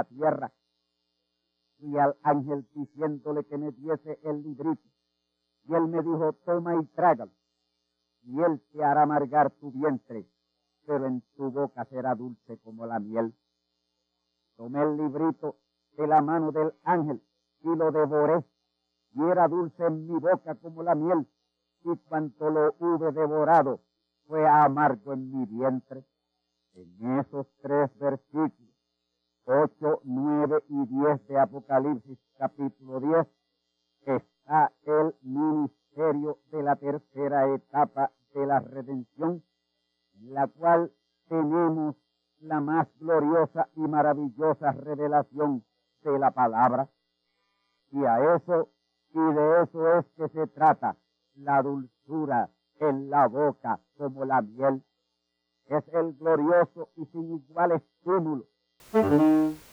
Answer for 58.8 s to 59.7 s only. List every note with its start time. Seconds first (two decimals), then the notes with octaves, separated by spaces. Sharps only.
58.94 A3
59.02 G2
59.10 D3
59.17 D#3